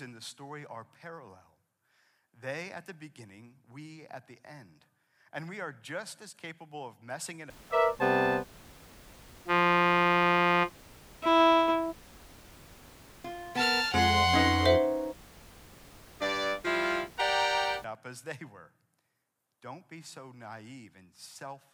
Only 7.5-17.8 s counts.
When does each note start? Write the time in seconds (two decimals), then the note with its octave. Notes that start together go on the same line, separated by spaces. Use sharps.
7.72 A#4 B4 D5 E5
8.01 C3 G3 B3 C5 A5
9.48 F3
11.23 E4
13.24 F4
13.55 B3 A#4 A5 F6
13.94 F2 G#3 F#5 C6
14.33 C#4 D#4 B4
14.65 C5 E5
16.21 G2 D5
16.65 F3 G3 E4 F4
17.19 G4 A#4 D5 F#5 G5 A#5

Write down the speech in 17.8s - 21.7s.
up as they were. Don't be so naive and self